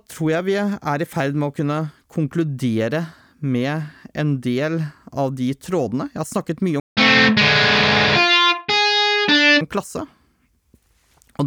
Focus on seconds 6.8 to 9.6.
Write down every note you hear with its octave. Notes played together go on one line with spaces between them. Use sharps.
A3 C4
D3 G#3
F4
G#4
D4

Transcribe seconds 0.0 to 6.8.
tror jeg vi er i ferd med å kunne konkludere med en del av de trådene. Jeg har snakket mye